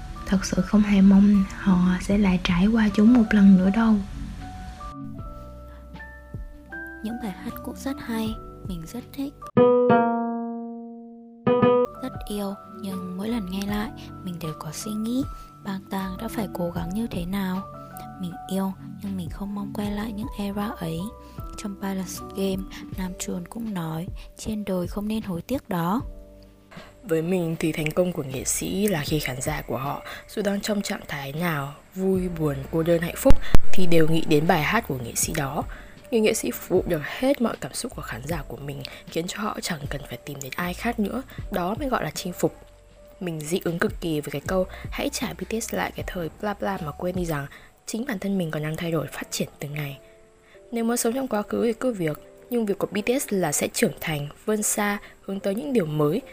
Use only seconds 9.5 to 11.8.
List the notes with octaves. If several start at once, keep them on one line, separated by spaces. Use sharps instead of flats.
B3
A#3
B3
B3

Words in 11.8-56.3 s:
rất yêu nhưng mỗi lần nghe lại mình đều có suy nghĩ bang tang đã phải cố gắng như thế nào. Mình yêu nhưng mình không mong quay lại những era ấy. Trong Balance Game, Nam Chuồn cũng nói trên đời không nên hối tiếc đó. Với mình thì thành công của nghệ sĩ là khi khán giả của họ dù đang trong trạng thái nào, vui, buồn, cô đơn, hạnh phúc thì đều nghĩ đến bài hát của nghệ sĩ đó. Người nghệ sĩ phục vụ được hết mọi cảm xúc của khán giả của mình khiến cho họ chẳng cần phải tìm đến ai khác nữa. Đó mới gọi là chinh phục. Mình dị ứng cực kỳ với cái câu hãy trả BTS lại cái thời bla bla mà quên đi rằng chính bản thân mình còn đang thay đổi phát triển từng ngày. Nếu muốn sống trong quá khứ thì cứ việc, nhưng việc của BTS là sẽ trưởng thành, vươn xa, hướng tới những điều mới,